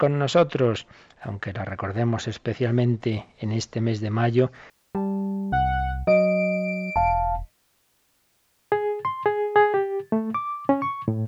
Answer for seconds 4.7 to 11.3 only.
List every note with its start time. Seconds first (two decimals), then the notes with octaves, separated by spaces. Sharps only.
4.95 G3 A5
5.52 C2 F#5
6.07 F#3 D#5 D7
6.96 E1 F5 A5
8.72 G#4
9.05 C6
9.26 G#4
9.56 G#4
9.74 G4
10.12 A3
10.34 D6
10.69 C#4
10.82 C#6
11.08 A2